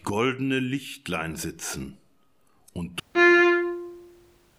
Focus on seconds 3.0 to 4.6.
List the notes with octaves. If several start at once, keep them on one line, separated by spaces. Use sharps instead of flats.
F4